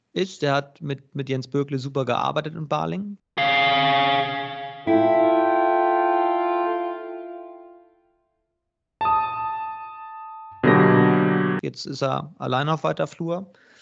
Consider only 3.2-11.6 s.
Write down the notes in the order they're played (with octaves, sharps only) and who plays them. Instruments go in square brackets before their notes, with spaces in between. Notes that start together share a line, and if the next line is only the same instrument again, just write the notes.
[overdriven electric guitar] G#4 F5
[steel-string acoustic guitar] E4 [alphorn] F4 [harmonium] A4 G5
[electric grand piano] A5 D#6
B2 D3 F#3 A#3 G4 A#6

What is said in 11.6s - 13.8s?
Jetzt ist er allein auf weiter Flur.